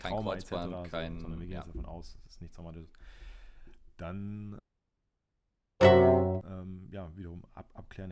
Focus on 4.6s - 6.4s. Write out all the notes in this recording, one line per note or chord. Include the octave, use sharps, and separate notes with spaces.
F#2 C3 F#4 E5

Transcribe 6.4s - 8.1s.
ähm, ja wiederum ab, abklären,